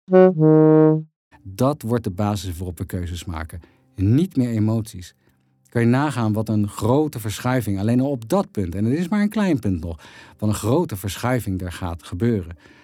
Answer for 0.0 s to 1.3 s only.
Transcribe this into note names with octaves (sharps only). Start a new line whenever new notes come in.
F#3
D#3